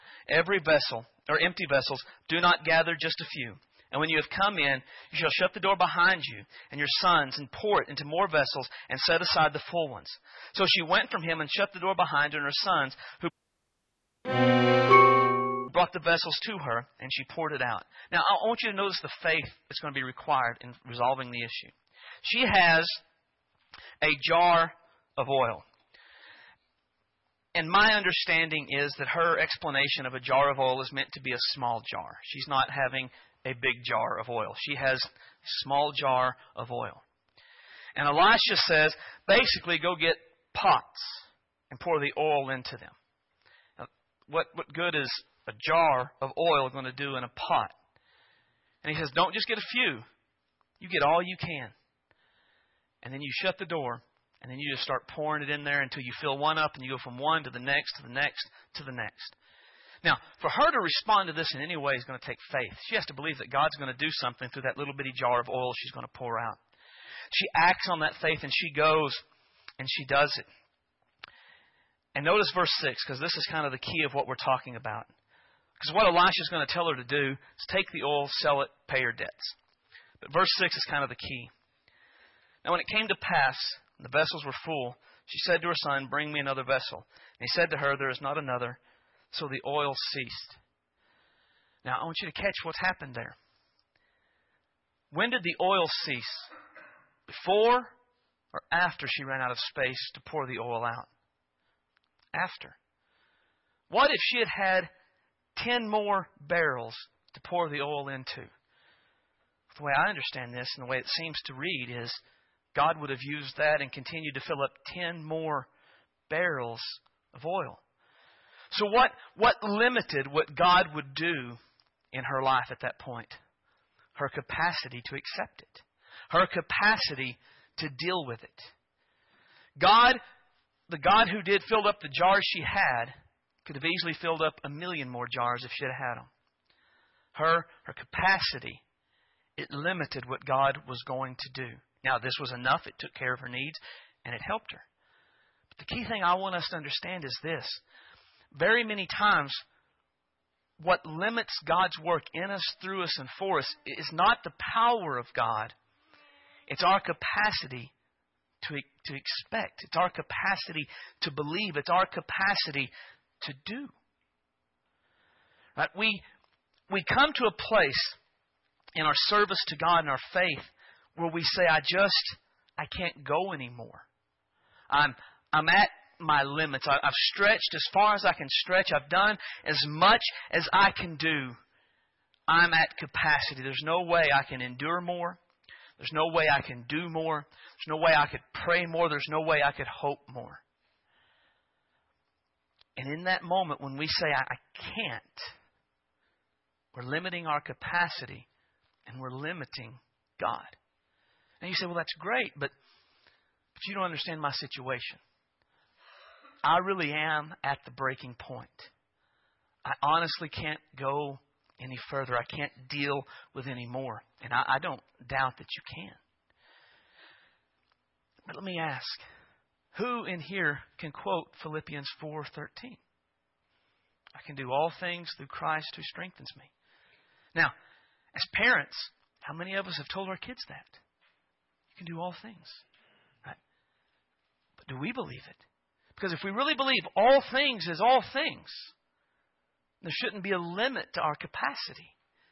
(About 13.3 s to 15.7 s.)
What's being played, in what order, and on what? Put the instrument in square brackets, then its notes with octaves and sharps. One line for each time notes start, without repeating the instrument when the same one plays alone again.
[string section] B2 C4 F#4
[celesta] G4 C#6 C#7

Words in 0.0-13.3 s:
every vessel, or empty vessels, do not gather just a few. And when you have come in, you shall shut the door behind you and your sons, and pour it into more vessels, and set aside the full ones. So she went from him and shut the door behind her and her sons, who